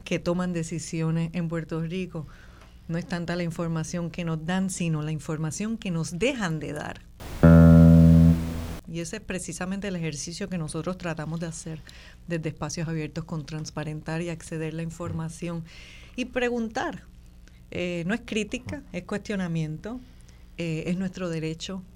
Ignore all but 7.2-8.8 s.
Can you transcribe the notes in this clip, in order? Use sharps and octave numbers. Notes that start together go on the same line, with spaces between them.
E2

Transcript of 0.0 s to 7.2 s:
que toman decisiones en Puerto Rico. No es tanta la información que nos dan sino la información que nos dejan de dar